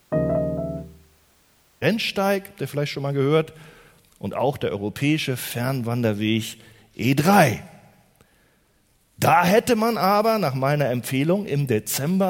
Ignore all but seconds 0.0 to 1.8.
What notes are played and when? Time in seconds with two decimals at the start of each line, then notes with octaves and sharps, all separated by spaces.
0.12 D#2 C#3 F3 D#5
0.29 E5
0.35 D#5
0.57 E5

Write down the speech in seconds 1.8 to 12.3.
Rennsteig, ihr vielleicht schon mal gehört, und auch der europäische Fernwanderweg E3. Da hätte man aber nach meiner Empfehlung im Dezember